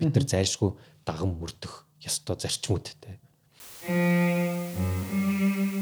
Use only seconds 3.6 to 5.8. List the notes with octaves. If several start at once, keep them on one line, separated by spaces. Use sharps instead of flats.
F3
F#2
G3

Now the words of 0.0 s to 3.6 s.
Бид нар зайлшгүй даган мөрдөх ёстой зарчмууд тий.